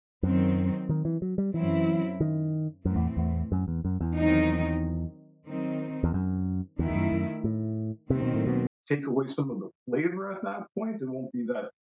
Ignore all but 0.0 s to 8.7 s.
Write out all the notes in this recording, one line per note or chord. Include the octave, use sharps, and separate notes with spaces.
F#2 D#3 F#3 C4
D#3
E3
F#3
G3
F#2 E3 F#3 C4 E4
D#3
F#2 A2 E3 A3 C4
E2
E2
F#2
E2
F#2
E2
D#3 F#3 C4 D#4
D#3 F#3 C4 D#4
E2
F#2
E2 D#3 A3 E4
E2
F#2
F#2
A2
D#2 C3 D#3 F#3 C4
B2
A2
B2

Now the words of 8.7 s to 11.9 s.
take away some of the flavor at that point. It won't be that